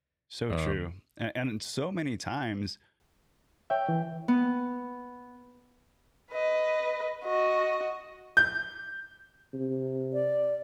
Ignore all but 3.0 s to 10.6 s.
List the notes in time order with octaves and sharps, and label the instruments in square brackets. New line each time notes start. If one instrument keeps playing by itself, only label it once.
[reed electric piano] C#5 E5 [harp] G5
[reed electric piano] E3
[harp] B3
[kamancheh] B4 D#5
F#4 D#5
[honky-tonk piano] G6
[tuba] C3
[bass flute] D5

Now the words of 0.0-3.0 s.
So Um, true. And, and so many times,